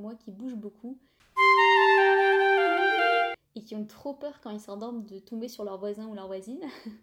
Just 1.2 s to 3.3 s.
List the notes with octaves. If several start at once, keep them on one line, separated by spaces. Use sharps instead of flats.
G4 C6
A#5
A5
G5
G5
A5
G5
F5
E4
F4
G4 G5
A4
A#4 F5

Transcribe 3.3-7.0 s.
et qui ont trop peur quand ils s'endorment de tomber sur leur voisin ou leur voisine.